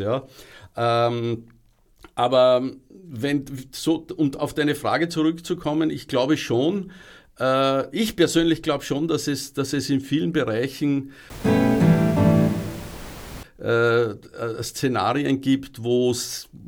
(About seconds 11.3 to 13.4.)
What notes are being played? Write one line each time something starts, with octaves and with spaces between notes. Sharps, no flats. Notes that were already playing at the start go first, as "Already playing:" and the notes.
B2 A3 C#4 G4 B4
A2 E3 G3 D4
A2 E3 G3 D4